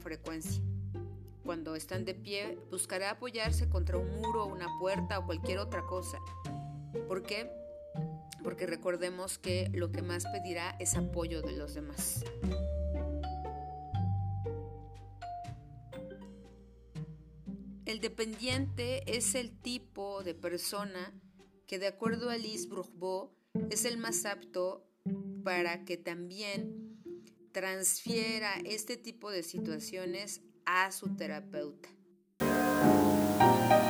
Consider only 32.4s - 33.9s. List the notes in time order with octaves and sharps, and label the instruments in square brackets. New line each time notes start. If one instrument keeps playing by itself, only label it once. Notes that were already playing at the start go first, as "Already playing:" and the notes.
Already playing: [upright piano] D2 D3 G3 A#3 C5 D#5
G2 D3 F3 G#3 D#4
A#2 G3 C4 D#4 G5 A#5
D#5 G5